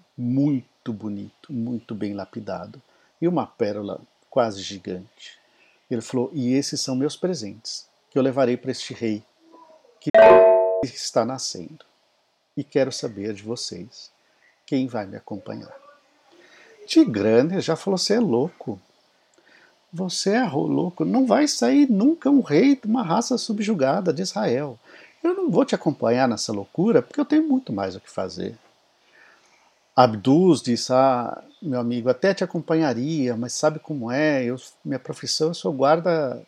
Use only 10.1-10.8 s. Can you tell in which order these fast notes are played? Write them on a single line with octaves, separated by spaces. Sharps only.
E5 C#5 A5 A#4 F#4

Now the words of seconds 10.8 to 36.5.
está nascendo. E quero saber de vocês quem vai me acompanhar. Tigrane já falou: Você é louco. Você é louco, não vai sair nunca um rei de uma raça subjugada de Israel. Eu não vou te acompanhar nessa loucura porque eu tenho muito mais o que fazer. Abdus disse: Ah, meu amigo, até te acompanharia, mas sabe como é? Eu, minha profissão, eu sou guarda